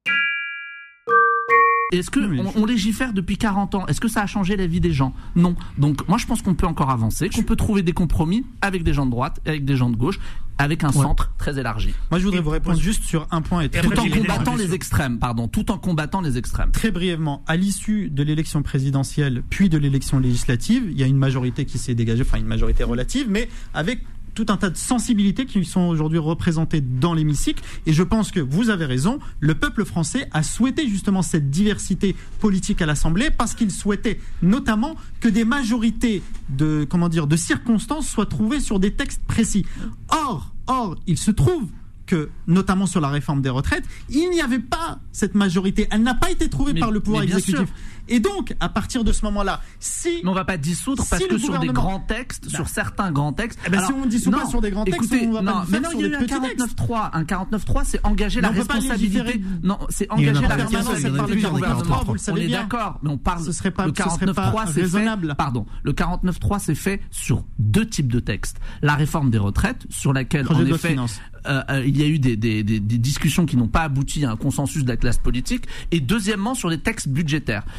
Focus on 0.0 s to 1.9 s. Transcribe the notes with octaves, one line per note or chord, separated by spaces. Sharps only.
F6 G#6 B6 D7 D#7 F7
A#4 D6 G6
A#4 C#6 A#6 C7 D7